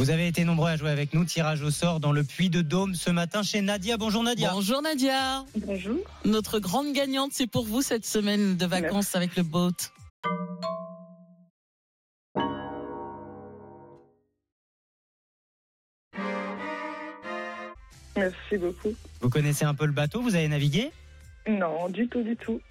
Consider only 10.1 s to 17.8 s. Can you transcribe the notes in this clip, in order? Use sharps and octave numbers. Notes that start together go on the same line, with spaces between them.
F3 F#3 A#4 B5
E5 C6 C#6
G1 C#2 A#5 C#6 G#6 F#7
G3 A#3 D4 G#4 C5
D4 D#4 B4
A3 F4 C5 D#5